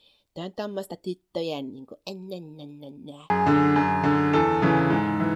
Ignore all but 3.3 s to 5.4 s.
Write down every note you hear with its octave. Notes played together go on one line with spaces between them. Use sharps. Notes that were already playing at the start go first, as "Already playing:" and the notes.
Already playing: F#2 G#4
D3
F#2
D3
E2 A4
C#3 E3
G#2
E3